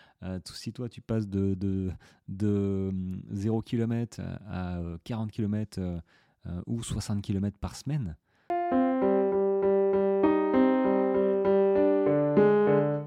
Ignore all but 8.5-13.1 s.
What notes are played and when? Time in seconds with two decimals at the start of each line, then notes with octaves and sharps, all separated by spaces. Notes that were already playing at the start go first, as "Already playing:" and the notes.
Already playing: F4
8.72 C4
9.02 G3
9.32 G3
9.62 G3
9.93 G3
10.23 D#4
10.54 C4
10.84 G3
11.14 G3
11.45 G3
11.75 D4
12.06 D3
12.37 G#3
12.67 D3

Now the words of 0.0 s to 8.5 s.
Euh, Si toi tu passes de, de, de 0 km à 40 km ou 60 km par semaine,